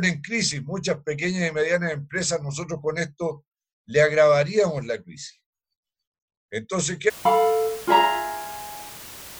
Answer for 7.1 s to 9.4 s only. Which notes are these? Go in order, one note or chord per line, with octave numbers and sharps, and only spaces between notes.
A4 F5 B5
F4 G#4 E5 A#5